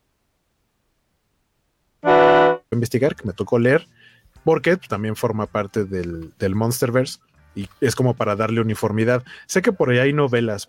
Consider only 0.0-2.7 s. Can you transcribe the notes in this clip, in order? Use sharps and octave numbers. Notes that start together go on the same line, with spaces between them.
E3 D4 F#4 B4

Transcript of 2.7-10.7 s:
investigar, que me tocó leer, porque también forma parte del, del Monsterverse y es como para darle uniformidad. Sé que por ahí hay novelas,